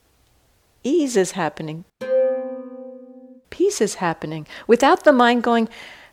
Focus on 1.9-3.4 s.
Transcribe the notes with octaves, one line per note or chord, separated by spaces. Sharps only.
B3 C4 C5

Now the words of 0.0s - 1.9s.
Ease is happening.